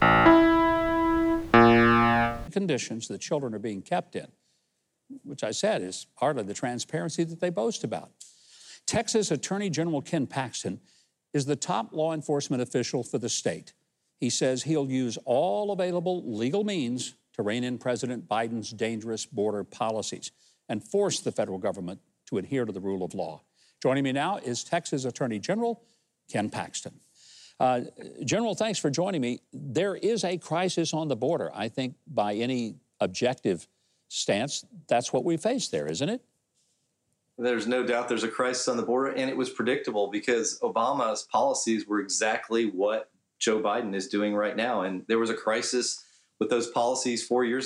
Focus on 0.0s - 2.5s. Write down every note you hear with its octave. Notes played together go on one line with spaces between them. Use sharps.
A1
E4
A#2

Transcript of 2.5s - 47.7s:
conditions the children are being kept in, which I said is part of the transparency that they boast about. Texas Attorney General Ken Paxton is the top law enforcement official for the state. He says he'll use all available legal means to rein in President Biden's dangerous border policies and force the federal government to adhere to the rule of law. Joining me now is Texas Attorney General Ken Paxton. Uh, General, thanks for joining me. There is a crisis on the border. I think by any objective stance, that's what we face there, isn't it? There's no doubt there's a crisis on the border, and it was predictable because Obama's policies were exactly what Joe Biden is doing right now. And there was a crisis with those policies four years